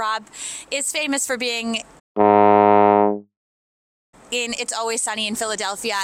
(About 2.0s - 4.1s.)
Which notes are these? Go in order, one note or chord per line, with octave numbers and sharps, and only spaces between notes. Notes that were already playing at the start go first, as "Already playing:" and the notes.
G#2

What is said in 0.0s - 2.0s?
Rob is famous for being